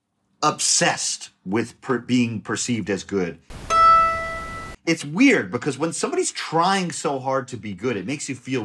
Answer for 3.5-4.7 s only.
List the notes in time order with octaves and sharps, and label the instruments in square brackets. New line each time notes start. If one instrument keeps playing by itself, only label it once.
[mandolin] E5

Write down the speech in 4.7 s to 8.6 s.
It's weird because when somebody's trying so hard to be good, it makes you feel